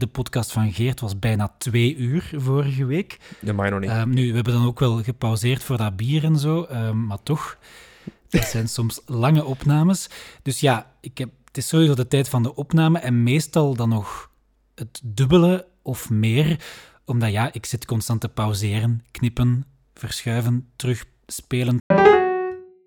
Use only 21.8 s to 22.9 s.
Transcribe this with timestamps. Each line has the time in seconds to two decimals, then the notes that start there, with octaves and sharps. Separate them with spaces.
21.90 G3
21.98 G4
22.05 G#4
22.13 F#4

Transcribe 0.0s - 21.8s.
De podcast van Geert was bijna twee uur vorige week. Mag je nog niet. Um, nu, we hebben dan ook wel gepauzeerd voor dat bier en zo, um, maar toch, dat zijn soms lange opnames. Dus ja, ik heb, het is sowieso de tijd van de opname en meestal dan nog het dubbele of meer, omdat ja, ik zit constant te pauzeren, knippen, verschuiven, terugspelen.